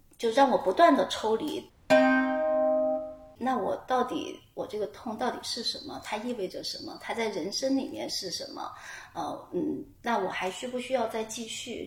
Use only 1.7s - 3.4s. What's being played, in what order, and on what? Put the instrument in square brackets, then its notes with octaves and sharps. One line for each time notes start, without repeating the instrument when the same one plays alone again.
[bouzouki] C4 D#4 G5